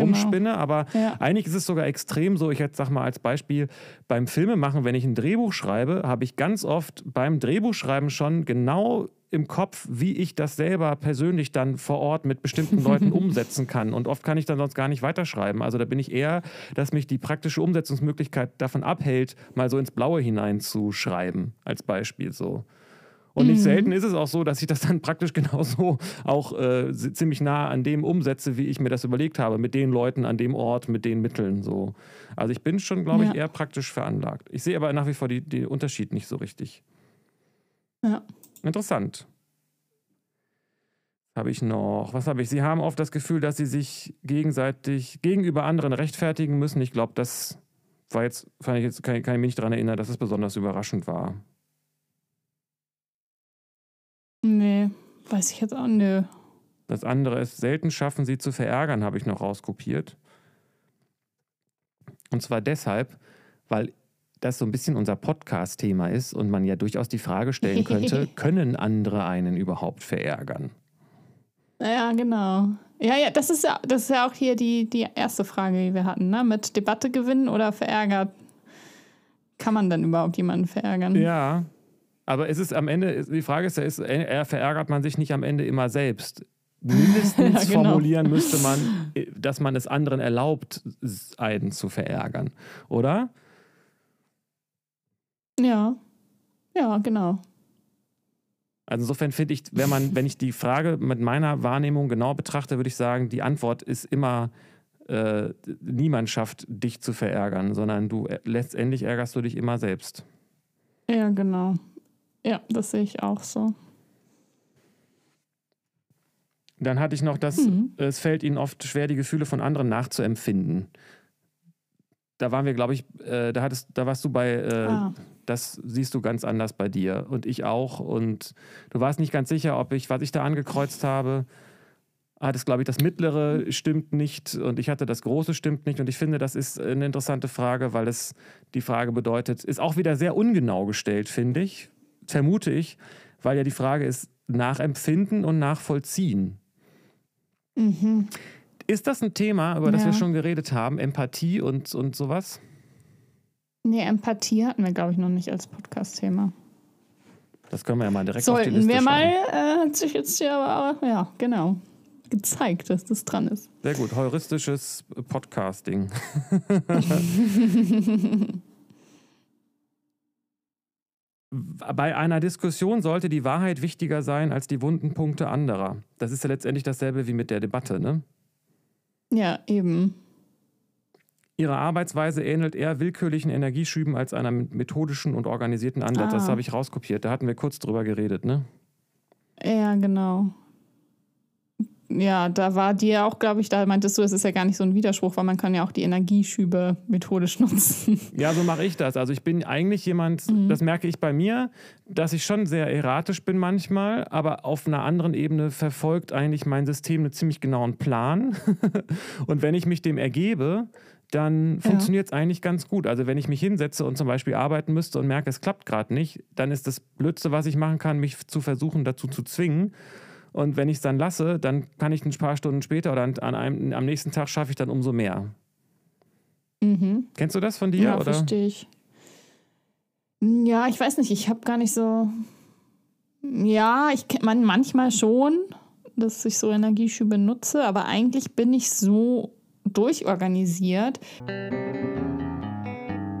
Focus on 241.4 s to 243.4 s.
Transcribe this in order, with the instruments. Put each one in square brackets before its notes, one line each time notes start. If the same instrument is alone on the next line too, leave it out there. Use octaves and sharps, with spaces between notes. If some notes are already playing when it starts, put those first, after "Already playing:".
Already playing: [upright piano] B2
[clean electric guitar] G3
[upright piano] C3 [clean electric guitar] G3
[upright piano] C#3
[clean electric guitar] G3
[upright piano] C3
[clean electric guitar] E2 [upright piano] C#3
[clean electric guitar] E2
G#2
B3
[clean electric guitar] G2 [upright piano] D#3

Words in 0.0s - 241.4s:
rumspinne, aber ja. eigentlich ist es sogar extrem so, ich jetzt sag mal als Beispiel, beim Filmemachen, wenn ich ein Drehbuch schreibe, habe ich ganz oft beim Drehbuchschreiben schon genau im Kopf, wie ich das selber persönlich dann vor Ort mit bestimmten Leuten umsetzen kann. Und oft kann ich dann sonst gar nicht weiterschreiben. Also da bin ich eher, dass mich die praktische Umsetzungsmöglichkeit davon abhält, mal so ins Blaue hineinzuschreiben, als Beispiel so. Und nicht mhm. selten ist es auch so, dass ich das dann praktisch genauso auch äh, ziemlich nah an dem umsetze, wie ich mir das überlegt habe, mit den Leuten an dem Ort, mit den Mitteln so. Also ich bin schon, glaube ich, eher praktisch veranlagt. Ich sehe aber nach wie vor den Unterschied nicht so richtig. Ja. Interessant. Habe ich noch? Was habe ich? Sie haben oft das Gefühl, dass sie sich gegenseitig gegenüber anderen rechtfertigen müssen. Ich glaube, das war jetzt, fand ich jetzt, kann, kann ich mich nicht daran erinnern, dass es besonders überraschend war. Nee, weiß ich jetzt auch nö. Das andere ist, selten schaffen sie zu verärgern, habe ich noch rauskopiert. Und zwar deshalb, weil das so ein bisschen unser Podcast-Thema ist und man ja durchaus die Frage stellen könnte, können andere einen überhaupt verärgern? Ja, genau. Ja, ja, das ist ja, das ist ja auch hier die, die erste Frage, die wir hatten, ne? Mit Debatte gewinnen oder verärgert. Kann man dann überhaupt jemanden verärgern? Ja, aber es ist am Ende, die Frage ist ja, ist, äh, verärgert man sich nicht am Ende immer selbst? Mindestens ja, genau. formulieren müsste man, dass man es anderen erlaubt, einen zu verärgern, oder? Ja, ja, genau. Also insofern finde ich, wenn man, wenn ich die Frage mit meiner Wahrnehmung genau betrachte, würde ich sagen, die Antwort ist immer, äh, niemand schafft, dich zu verärgern, sondern du äh, letztendlich ärgerst du dich immer selbst. Ja, genau. Ja, das sehe ich auch so. Dann hatte ich noch das, mhm. es fällt ihnen oft schwer, die Gefühle von anderen nachzuempfinden da waren wir, glaube ich, äh, da hattest, da warst du bei, äh, ah. das siehst du ganz anders bei dir und ich auch. Und du warst nicht ganz sicher, ob ich, was ich da angekreuzt habe, hattest, glaube ich, das mittlere stimmt nicht und ich hatte das große stimmt nicht. Und ich finde, das ist eine interessante Frage, weil es die Frage bedeutet, ist auch wieder sehr ungenau gestellt, finde ich, vermute ich, weil ja die Frage ist, nachempfinden und nachvollziehen. Mhm. Ist das ein Thema, über das ja. wir schon geredet haben? Empathie und, und sowas? Nee, Empathie hatten wir, glaube ich, noch nicht als Podcast-Thema. Das können wir ja mal direkt Sollten auf die Liste wir mal, äh, hat sich jetzt hier aber, ja, genau, gezeigt, dass das dran ist. Sehr gut, heuristisches Podcasting. bei einer Diskussion sollte die Wahrheit wichtiger sein als die wunden Punkte anderer. Das ist ja letztendlich dasselbe wie mit der Debatte, ne? Ja, eben. Ihre Arbeitsweise ähnelt eher willkürlichen Energieschüben als einer methodischen und organisierten Ansatz. Ah. Das habe ich rauskopiert. Da hatten wir kurz drüber geredet, ne? Ja, genau. Ja, da war dir auch, glaube ich, da meintest du, es ist ja gar nicht so ein Widerspruch, weil man kann ja auch die Energieschübe methodisch nutzen. Ja, so mache ich das. Also ich bin eigentlich jemand, mhm. das merke ich bei mir, dass ich schon sehr erratisch bin manchmal, aber auf einer anderen Ebene verfolgt eigentlich mein System einen ziemlich genauen Plan. und wenn ich mich dem ergebe, dann funktioniert es eigentlich ganz gut. Also wenn ich mich hinsetze und zum Beispiel arbeiten müsste und merke, es klappt gerade nicht, dann ist das Blödste, was ich machen kann, mich zu versuchen, dazu zu zwingen. Und wenn ich es dann lasse, dann kann ich ein paar Stunden später oder an einem, am nächsten Tag schaffe ich dann umso mehr. Mhm. Kennst du das von dir? Ja, verstehe ich. Ja, ich weiß nicht, ich habe gar nicht so. Ja, ich man manchmal schon, dass ich so Energieschübe nutze, aber eigentlich bin ich so durchorganisiert,